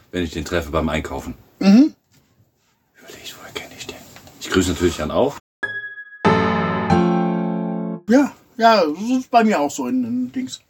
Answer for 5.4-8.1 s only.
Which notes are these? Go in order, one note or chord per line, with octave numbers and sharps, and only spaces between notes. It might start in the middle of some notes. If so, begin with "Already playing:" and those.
G#6
A1 F#2 A4
F3 A3 C#4 G5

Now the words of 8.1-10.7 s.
Ja, ja, das ist bei mir auch so in, in Dings.